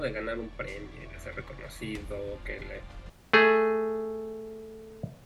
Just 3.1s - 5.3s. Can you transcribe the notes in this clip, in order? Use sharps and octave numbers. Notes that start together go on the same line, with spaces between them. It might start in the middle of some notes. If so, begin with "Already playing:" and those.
A3 G#4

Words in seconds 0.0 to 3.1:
De ganar un premio, de ser reconocido, que le...